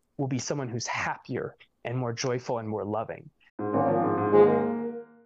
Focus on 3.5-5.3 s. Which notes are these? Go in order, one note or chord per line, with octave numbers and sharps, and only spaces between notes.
G#2
G#1 A#3 C#4
F3
G#2
G#2
D#2 F3 G#3
A#3